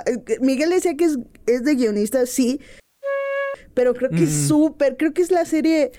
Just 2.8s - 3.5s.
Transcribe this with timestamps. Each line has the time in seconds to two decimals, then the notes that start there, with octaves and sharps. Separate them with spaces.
3.03 C#5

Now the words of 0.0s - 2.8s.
Eh, Miguel decía que es, es, de guionista, sí,